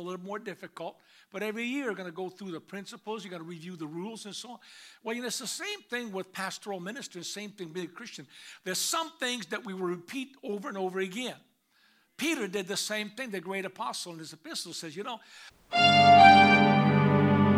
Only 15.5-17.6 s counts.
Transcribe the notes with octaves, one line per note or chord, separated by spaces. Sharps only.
G2 D3 G#3 B3 D4 F5
G5